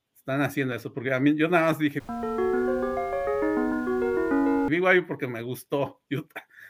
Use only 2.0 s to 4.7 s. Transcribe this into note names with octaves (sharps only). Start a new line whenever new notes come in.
A#3
A4
F#4
B3
C5
G4
F5
C#5
G#4
D#4
B3
B3
F#4
A#4
E4
C#4
A#4